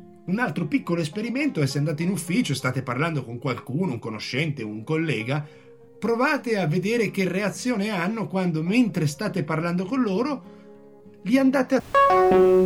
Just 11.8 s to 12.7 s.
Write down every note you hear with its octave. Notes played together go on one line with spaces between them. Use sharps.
C#5
F#4
F#3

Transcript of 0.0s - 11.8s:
Un altro piccolo esperimento è se andate in ufficio, state parlando con qualcuno, un conoscente, un collega, provate a vedere che reazione hanno quando mentre state parlando con loro gli andate a